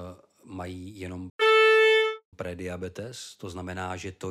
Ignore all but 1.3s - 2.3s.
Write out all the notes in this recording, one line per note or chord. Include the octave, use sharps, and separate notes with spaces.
A4